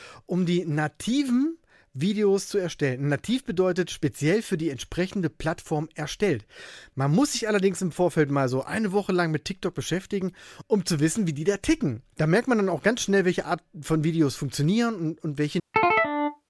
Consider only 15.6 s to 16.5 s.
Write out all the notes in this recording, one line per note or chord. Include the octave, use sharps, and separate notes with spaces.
A4
F4
A4
E5
D4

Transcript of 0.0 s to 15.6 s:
um die nativen Videos zu erstellen. Nativ bedeutet speziell für die entsprechende Plattform erstellt. Man muss sich allerdings im Vorfeld mal so eine Woche lang mit TikTok beschäftigen, um zu wissen, wie die da ticken. Da merkt man dann auch ganz schnell, welche Art von Videos funktionieren und, und welche